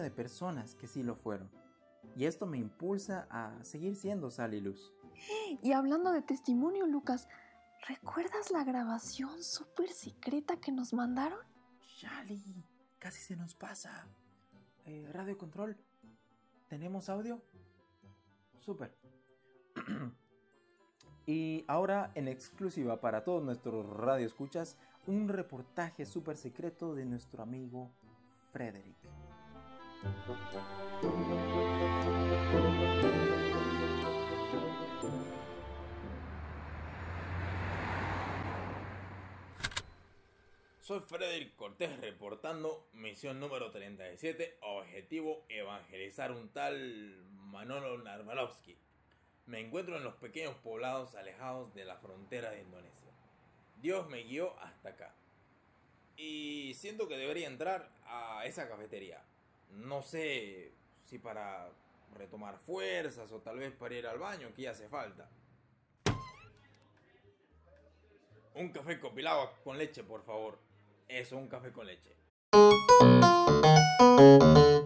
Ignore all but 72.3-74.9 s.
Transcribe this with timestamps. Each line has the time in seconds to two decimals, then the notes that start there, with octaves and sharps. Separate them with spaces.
72.53 G#3
72.71 C#6
72.89 B4
73.01 B1
73.22 F4
73.48 D2
73.63 D#3
73.76 F#5
74.00 B3
74.18 C#3
74.41 D#2
74.55 D3